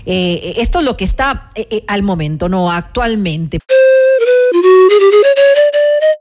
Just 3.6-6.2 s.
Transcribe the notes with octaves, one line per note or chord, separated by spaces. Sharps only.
C5
A#4
B4
F4
F#4
G#4
G4
G#4
C#5
C#5
D5
D5
D#5